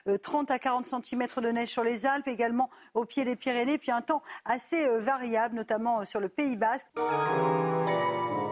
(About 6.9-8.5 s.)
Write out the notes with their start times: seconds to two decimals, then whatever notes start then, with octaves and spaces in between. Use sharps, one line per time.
6.96 D#4 A#4 F#5 A#5 D6
7.09 D3 G#5 D#6 G#6
7.25 C#3 E3 G3 A#5 C6
7.87 A#2 D5 B5 A#6 C#7
8.25 G#2 D3